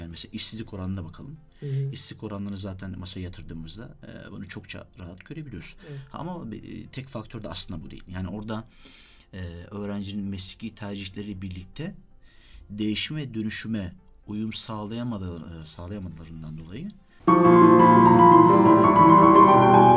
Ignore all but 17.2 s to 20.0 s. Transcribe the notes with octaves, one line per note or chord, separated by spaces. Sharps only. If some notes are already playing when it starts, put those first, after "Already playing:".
F3 C#6
A#2
C6
F3
A#2 B5
F3
A#5
A#2
B5
E3 C6
G3
A2
A2 C#6
B5
E3
C6
G3 C#6
G3 C6
G5
B2
G5
G3 G#5